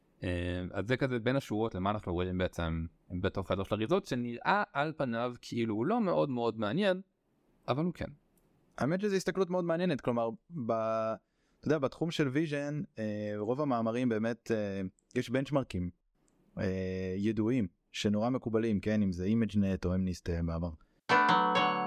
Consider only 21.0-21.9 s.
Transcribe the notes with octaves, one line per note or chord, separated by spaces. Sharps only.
A3 B3 D4
F#3
D3 C#5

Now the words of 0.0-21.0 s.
אז זה כזה בין השורות למה אנחנו רואים בעצם בתוך הדוח של ה-results שנראה על פניו כאילו הוא לא מאוד מאוד מעניין אבל הוא כן. האמת שזו הסתכלות מאוד מעניינת כלומר ב... אתה יודע, בתחום של vision רוב המאמרים באמת יש benchmark ים ידועים שנורא מקובלים כן אם זה אימג'נט או אמניסט בעבר.